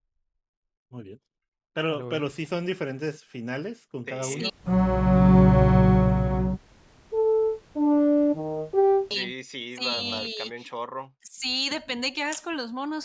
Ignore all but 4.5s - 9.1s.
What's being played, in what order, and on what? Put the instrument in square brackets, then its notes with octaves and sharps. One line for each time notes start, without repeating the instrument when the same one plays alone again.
[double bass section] B1 A#2 C#3 F#3
[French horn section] A4
D4
D#3
G4